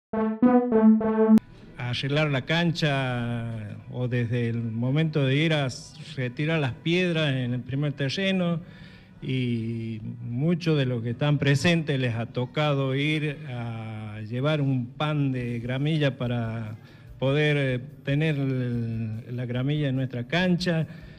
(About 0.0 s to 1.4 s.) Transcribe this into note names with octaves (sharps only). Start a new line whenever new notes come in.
A3
B3
A3
A3